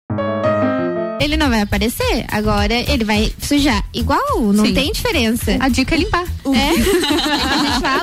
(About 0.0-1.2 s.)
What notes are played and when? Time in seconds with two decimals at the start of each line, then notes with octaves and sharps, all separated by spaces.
0.10 G#2
0.18 C#5
0.27 A3
0.44 G#2 D#5
0.62 C4
0.78 F3
0.96 A3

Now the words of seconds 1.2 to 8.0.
ele não vai aparecer. Agora ele vai sujar igual, não Sim. tem diferença. A dica é limpar. É, é